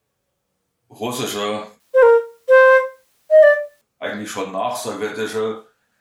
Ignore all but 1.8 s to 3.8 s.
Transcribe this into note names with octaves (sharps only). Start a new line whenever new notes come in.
C5
A#4
C5
D#5
D5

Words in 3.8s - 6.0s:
eigentlich schon nachsowjetische